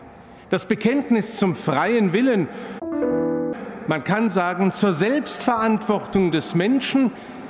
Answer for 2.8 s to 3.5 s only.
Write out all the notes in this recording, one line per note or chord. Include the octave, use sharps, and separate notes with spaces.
E4
D4
B3
E3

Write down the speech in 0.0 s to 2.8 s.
Das Bekenntnis zum freien Willen,